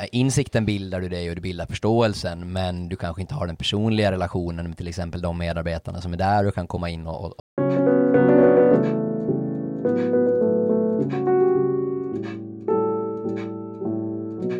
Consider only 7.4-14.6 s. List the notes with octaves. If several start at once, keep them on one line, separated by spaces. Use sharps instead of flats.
C#3 F#3 C#4
C#4
B3
C#3 F#3 B3
D4
C#4
B3
B3
C#3 E3 G3 A3
C#3 E3 G3
A2 F#3 B3
B3
B3
A2 F#3 A3
A3
C#3 G3
F#4
F#4
G4
C#3 G3
A2 G3
A2 G3 A4
A2 G3
A2 G3
B2 F#3